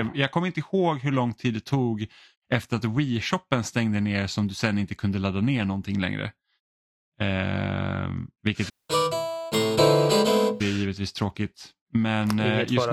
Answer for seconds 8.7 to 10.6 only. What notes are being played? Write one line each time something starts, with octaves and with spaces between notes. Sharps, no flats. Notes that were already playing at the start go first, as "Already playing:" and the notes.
D#3 A#4 B4 D5
E4
A2 C3 A#5 C6 C#6
D3 E3 F3 C4 D#4 E4
D3 F3 G3 G#3 G#4 B4
G#3 A3 B3 C4 E4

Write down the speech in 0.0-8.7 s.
Jag, jag kommer inte ihåg hur lång tid det tog efter att Wii-shoppen stängde ner som du sen inte kunde ladda ner någonting längre. Eh, vilket